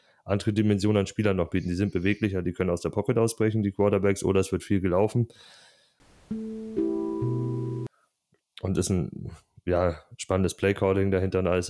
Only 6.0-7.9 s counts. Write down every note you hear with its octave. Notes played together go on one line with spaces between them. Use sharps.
A3
E4 G4
B2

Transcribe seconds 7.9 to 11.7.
Und ist ein ja, spannendes Playcalling dahinter und alles.